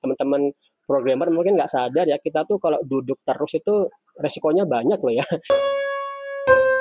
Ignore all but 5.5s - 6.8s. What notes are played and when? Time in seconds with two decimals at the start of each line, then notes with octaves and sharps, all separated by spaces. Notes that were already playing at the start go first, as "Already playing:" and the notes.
Already playing: C#5
6.47 C5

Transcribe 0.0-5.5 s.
Teman-teman programmer mungkin nggak sadar ya kita tuh kalau duduk terus itu resikonya banyak loh ya.